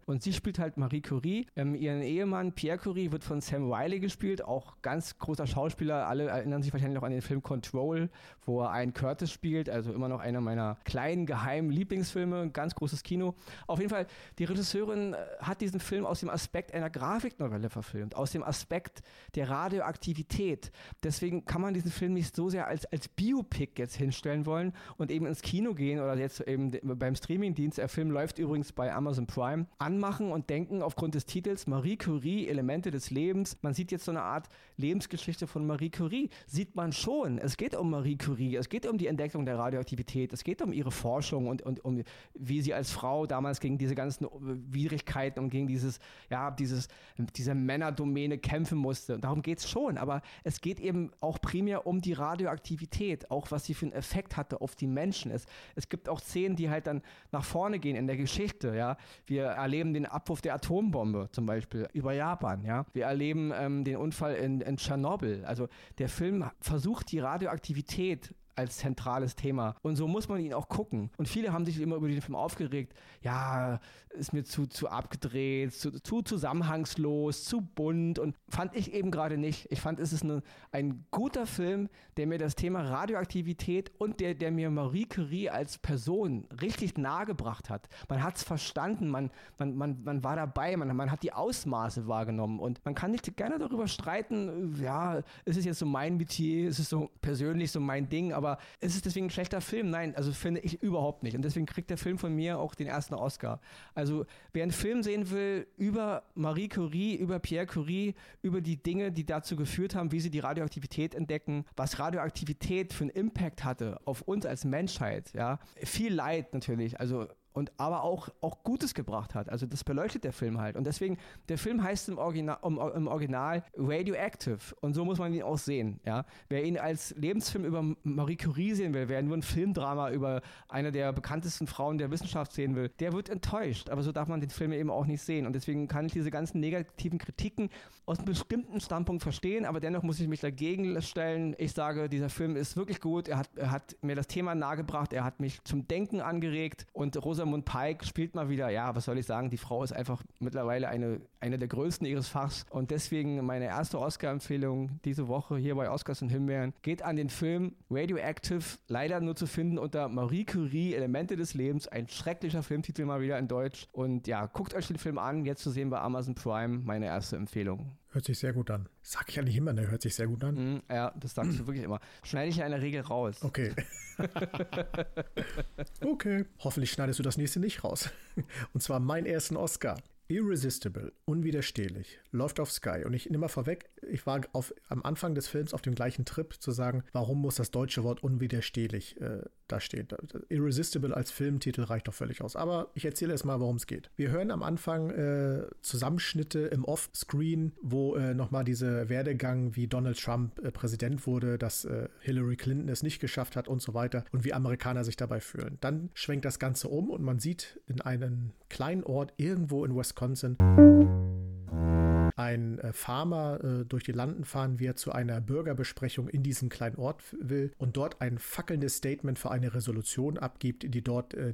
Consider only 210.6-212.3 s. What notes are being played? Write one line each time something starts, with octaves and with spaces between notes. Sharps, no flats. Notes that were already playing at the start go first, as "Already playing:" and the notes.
Already playing: F#2
D4
E2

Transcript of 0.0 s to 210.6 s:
Und sie spielt halt Marie Curie. Ähm, ihren Ehemann Pierre Curie wird von Sam Wiley gespielt, auch ganz großer Schauspieler. Alle erinnern sich wahrscheinlich noch an den Film Control, wo er einen Curtis spielt, also immer noch einer meiner kleinen, geheimen Lieblingsfilme, ganz großes Kino. Auf jeden Fall, die Regisseurin äh, hat diesen Film aus dem Aspekt einer Grafiknovelle verfilmt, aus dem Aspekt der Radioaktivität. Deswegen kann man diesen Film nicht so sehr als, als Biopic jetzt hinstellen wollen und eben ins Kino gehen oder jetzt eben beim Streamingdienst, der Film läuft übrigens bei Amazon Prime, anmachen und denken aufgrund des Titels Marie Curie, Elemente des Lebens. Man sieht jetzt so eine Art Lebensgeschichte von Marie Curie. Sieht man schon. Es geht um Marie Curie, es geht um die Entdeckung der Radioaktivität, es geht um ihre Forschung und, und um wie sie als Frau damals gegen diese ganzen Widrigkeiten und gegen dieses, ja, dieses, diese Männerdomäne kämpfen musste. Darum geht es schon, aber es geht eben auch primär um die Radioaktivität, auch was sie für einen Effekt hatte auf die Menschen. Es, es gibt auch Szenen, die halt dann nach vorne gehen in der Geschichte. Ja? Wir erleben den Abwurf der Atombombe zum Beispiel über Japan. Ja? Wir erleben ähm, den Unfall in, in Tschernobyl. Also der Film versucht die Radioaktivität als zentrales Thema. Und so muss man ihn auch gucken. Und viele haben sich immer über den Film aufgeregt. Ja, ist mir zu, zu abgedreht, zu, zu zusammenhangslos, zu bunt. Und fand ich eben gerade nicht. Ich fand, es ist eine, ein guter Film, der mir das Thema Radioaktivität und der, der mir Marie Curie als Person richtig nahegebracht hat. Man hat es verstanden, man, man, man, man war dabei, man, man hat die Ausmaße wahrgenommen. Und man kann nicht gerne darüber streiten, ja, ist es jetzt so mein Metier, ist es so persönlich so mein Ding, aber aber ist es deswegen ein schlechter Film? Nein, also finde ich überhaupt nicht. Und deswegen kriegt der Film von mir auch den ersten Oscar. Also wer einen Film sehen will über Marie Curie, über Pierre Curie, über die Dinge, die dazu geführt haben, wie sie die Radioaktivität entdecken, was Radioaktivität für einen Impact hatte auf uns als Menschheit, ja. Viel Leid natürlich, also und aber auch, auch Gutes gebracht hat. Also das beleuchtet der Film halt. Und deswegen, der Film heißt im Original, im, im Original Radioactive. Und so muss man ihn auch sehen. Ja? Wer ihn als Lebensfilm über Marie Curie sehen will, wer nur ein Filmdrama über eine der bekanntesten Frauen der Wissenschaft sehen will, der wird enttäuscht. Aber so darf man den Film eben auch nicht sehen. Und deswegen kann ich diese ganzen negativen Kritiken aus einem bestimmten Standpunkt verstehen, aber dennoch muss ich mich dagegen stellen. Ich sage, dieser Film ist wirklich gut. Er hat, er hat mir das Thema nahegebracht. Er hat mich zum Denken angeregt. Und Rosa Rosamund Pike spielt mal wieder, ja, was soll ich sagen, die Frau ist einfach mittlerweile eine, eine der größten ihres Fachs. Und deswegen meine erste Oscar-Empfehlung diese Woche hier bei Oscars und Himbeeren. Geht an den Film Radioactive, leider nur zu finden unter Marie Curie, Elemente des Lebens, ein schrecklicher Filmtitel mal wieder in Deutsch. Und ja, guckt euch den Film an, jetzt zu sehen bei Amazon Prime, meine erste Empfehlung. Hört sich sehr gut an. Sag ich ja nicht immer, ne? Hört sich sehr gut an. Mm, ja, das sagst du wirklich immer. Schneide ich in der Regel raus. Okay. okay. Hoffentlich schneidest du das nächste nicht raus. Und zwar meinen ersten Oscar. Irresistible, unwiderstehlich, läuft auf Sky. Und ich nehme mal vorweg, ich war auf, am Anfang des Films auf dem gleichen Trip zu sagen, warum muss das deutsche Wort unwiderstehlich äh, da stehen. Irresistible als Filmtitel reicht doch völlig aus. Aber ich erzähle erst mal, worum es geht. Wir hören am Anfang äh, Zusammenschnitte im Off-Screen, wo äh, nochmal diese Werdegang, wie Donald Trump äh, Präsident wurde, dass äh, Hillary Clinton es nicht geschafft hat und so weiter und wie Amerikaner sich dabei fühlen. Dann schwenkt das Ganze um und man sieht in einem kleinen Ort irgendwo in Wisconsin